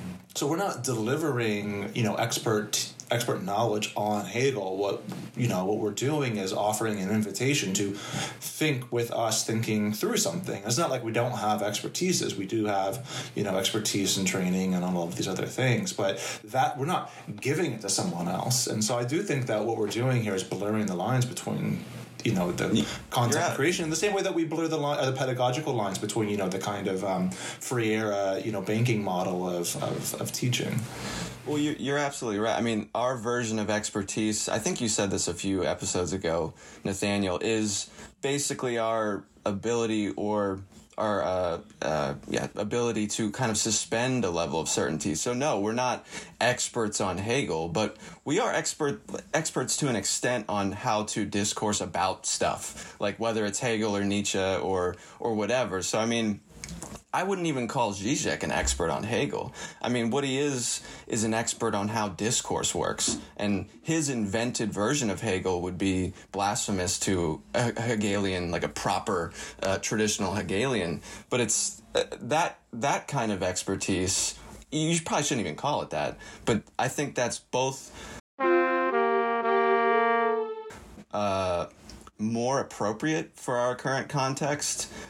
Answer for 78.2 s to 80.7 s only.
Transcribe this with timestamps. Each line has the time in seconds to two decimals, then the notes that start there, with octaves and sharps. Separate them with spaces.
78.40 C4 F4
78.92 A#3 G4
79.43 A#3 G4
79.94 A4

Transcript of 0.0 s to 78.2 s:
so we're not delivering, you know, expert expert knowledge on Hegel. What you know, what we're doing is offering an invitation to think with us, thinking through something. It's not like we don't have expertises. We do have, you know, expertise and training and all of these other things, but that we're not giving it to someone else. And so I do think that what we're doing here is blurring the lines between you know the content creation in the same way that we blur the line, uh, the pedagogical lines between you know the kind of um, era you know banking model of, of, of teaching. Well, you're absolutely right. I mean, our version of expertise, I think you said this a few episodes ago, Nathaniel, is basically our ability or our uh, uh, yeah ability to kind of suspend a level of certainty. So no, we're not experts on Hegel, but we are expert experts to an extent on how to discourse about stuff, like whether it's Hegel or Nietzsche or or whatever. So I mean. I wouldn't even call Zizek an expert on Hegel. I mean, what he is is an expert on how discourse works, and his invented version of Hegel would be blasphemous to a Hegelian, like a proper uh, traditional Hegelian. But it's uh, that that kind of expertise. You probably shouldn't even call it that, but I think that's both.